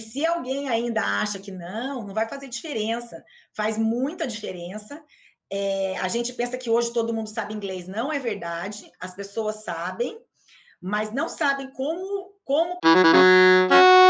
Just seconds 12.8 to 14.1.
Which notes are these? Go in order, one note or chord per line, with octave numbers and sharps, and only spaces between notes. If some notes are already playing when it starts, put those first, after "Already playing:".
E3
F#3
E3
C#3 F#3
C#4 F#4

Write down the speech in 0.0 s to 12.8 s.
se alguém ainda acha que não, não vai fazer diferença. Faz muita diferença. É, a gente pensa que hoje todo mundo sabe inglês, não é verdade, as pessoas sabem, mas não sabem como, como